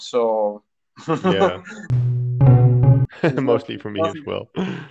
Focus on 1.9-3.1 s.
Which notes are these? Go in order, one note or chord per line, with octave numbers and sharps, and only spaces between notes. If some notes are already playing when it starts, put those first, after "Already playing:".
Already playing: B2
C#3
B2
C#3